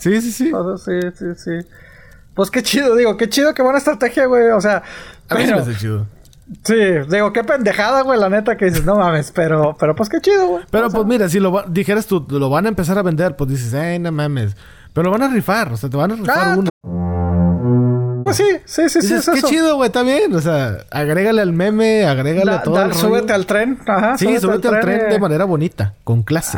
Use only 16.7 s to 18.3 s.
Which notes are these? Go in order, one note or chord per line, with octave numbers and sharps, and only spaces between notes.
F2
B2